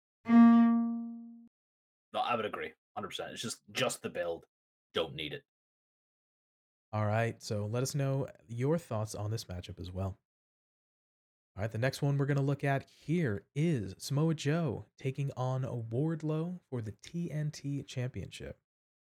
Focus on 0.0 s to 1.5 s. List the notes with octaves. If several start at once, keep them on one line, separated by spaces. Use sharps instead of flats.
A#3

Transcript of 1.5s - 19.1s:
no, I would agree. 100%. It's just just the build. Don't need it. All right. So let us know your thoughts on this matchup as well. All right, the next one we're going to look at here is Samoa Joe taking on Wardlow for the TNT Championship.